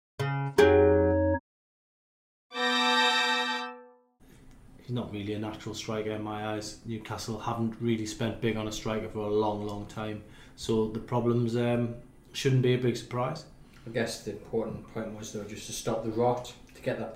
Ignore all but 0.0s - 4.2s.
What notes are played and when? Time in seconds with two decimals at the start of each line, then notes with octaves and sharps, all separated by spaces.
0.20 C#3
0.58 F2 F#3 D#4 G4 G#4 C#5
2.57 B3 A5 D6 E6 G6 A#6